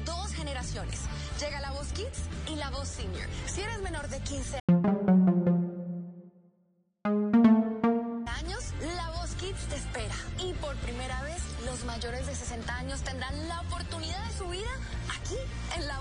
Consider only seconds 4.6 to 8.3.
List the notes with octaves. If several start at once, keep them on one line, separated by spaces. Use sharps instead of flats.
F3
G#3
G3
F#3
F3
F3
G#3
A#3
A3
A#3